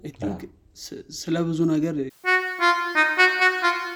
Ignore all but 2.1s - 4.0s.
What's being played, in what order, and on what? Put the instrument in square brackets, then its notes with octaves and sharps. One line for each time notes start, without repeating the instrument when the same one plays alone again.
[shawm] F#4
F4
D#4
F#4
F#4
F4